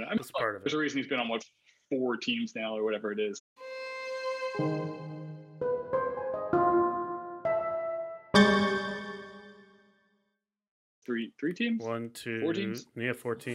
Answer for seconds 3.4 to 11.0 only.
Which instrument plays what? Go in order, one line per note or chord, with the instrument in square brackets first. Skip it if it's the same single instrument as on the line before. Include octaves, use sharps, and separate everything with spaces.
[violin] C5
[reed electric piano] D#3 G#4
[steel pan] B4
C5
G#5
D#5
F4
E5
[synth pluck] G3 G#3 C#6 G6 A6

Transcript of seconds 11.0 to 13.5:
Three, three teams. One, two, Four teams? Yeah, four teams.